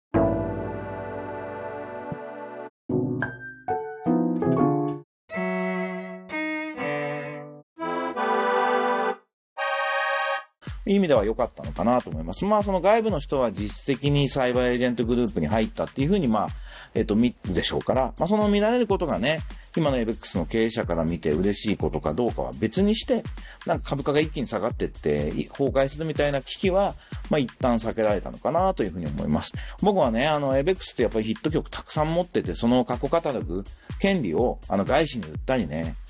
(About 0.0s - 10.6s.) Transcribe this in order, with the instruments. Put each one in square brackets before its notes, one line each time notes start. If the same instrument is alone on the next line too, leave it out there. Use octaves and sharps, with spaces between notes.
[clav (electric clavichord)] A1 A#3 C#4 [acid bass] G2 [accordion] B2 A3 D4 [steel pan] E4
[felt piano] G#1 B2 D3
G6
A4 F#5
F3 B3 D#4 E4
C3 E3 C4 F#4 G#4
D3 F4 G#4 C#6
[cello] F#3 E5
D#4
D3 B3
[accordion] F2 E4
G3 A3 B3 G4 B4
C#5 D#5 G5 G#5 A#5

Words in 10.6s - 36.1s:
意味では良かったのかなと思います。まあ、その外部の人は実質的にサイバーエージェントグループに入ったっていうふうに、まあ、えっ、と、見るでしょうから、まあ、その見られることがね、今のエベックスの経営者から見て嬉しいことかどうかは別にして、なんか株価が一気に下がってって崩壊するみたいな危機は、まあ一旦避けられたのかなというふうに思います。僕はね、あの、エベックスってやっぱりヒット曲たくさん持ってて、その過去カタログ、権利を、あの、外資に売ったりね、